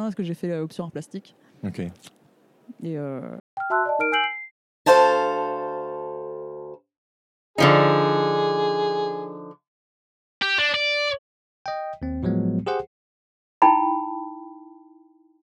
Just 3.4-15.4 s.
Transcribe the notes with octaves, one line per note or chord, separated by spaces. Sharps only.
G5 F6
F#4 E5 A5 C6 E6 F#6
D5 D#5 A5
D#4 A#4 F6 D7
G#5 E6 G6 C7 D7 F#7
C7
D2 G2 A4 C5 F5 A5
D3 F3 D#4 G#4
G4
D4
D5
D#5 G5
D#2 C4
A2 F3 F#3 G#3 B3
G4 G#4 C5 F#5
D#4 E4 G5 A5 B5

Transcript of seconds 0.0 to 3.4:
parce que j'ai fait euh, option art plastique. Ok. Et euh,